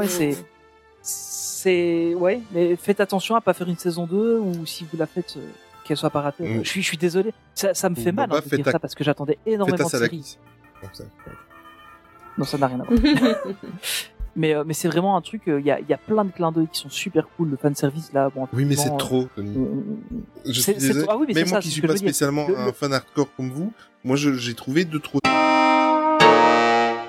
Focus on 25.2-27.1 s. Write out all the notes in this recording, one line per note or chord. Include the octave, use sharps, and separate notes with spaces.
C4 D#4 E5
A#2 A4 C#5 A#5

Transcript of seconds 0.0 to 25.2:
ouais, c'est c'est ouais, mais faites attention à pas faire une saison 2 ou si vous la faites euh, qu'elle soit pas ratée. Mm. Je suis je suis désolé, ça, ça me fait mal Boba, hein, de dire ta- ça parce que j'attendais énormément de séries. salakis. Comme ça. Non, ça n'a rien à voir. Mais euh, mais c'est vraiment un truc. Il y a il y a plein de clins d'œil qui sont super cool. Le fan service là, bon. Oui, mais c'est trop, euh, Je c'est- suis c'est désolé. trop- ah oui, mais Même c'est moi ça, qui suis pas spécialement Le- un le- fan hardcore comme vous, moi je- j'ai trouvé de trop.